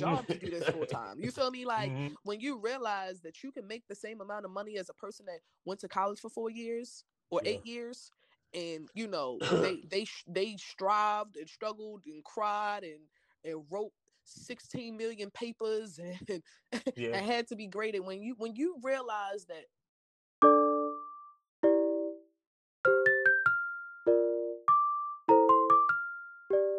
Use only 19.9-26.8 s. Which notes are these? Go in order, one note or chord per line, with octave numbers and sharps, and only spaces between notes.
D4 A4 D5 D6
E4 G4 D5
G4 C5 F6
A6
G6
F6
F4 A#4 D5
D6
E4 A4 C5 A#5
C6
D6
F6
G4 D5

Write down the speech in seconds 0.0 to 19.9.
job to do this full time. You feel me? Like mm-hmm. when you realize that you can make the same amount of money as a person that went to college for four years or yeah. eight years, and you know they they they strived and struggled and cried and and wrote 16 million papers and, yeah. and had to be graded when you when you realize that